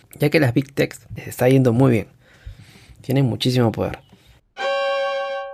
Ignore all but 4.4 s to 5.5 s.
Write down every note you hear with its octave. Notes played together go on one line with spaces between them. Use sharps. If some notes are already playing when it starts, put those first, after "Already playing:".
C#5 G5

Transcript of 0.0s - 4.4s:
ya que las Big Techs les está yendo muy bien, tienen muchísimo poder,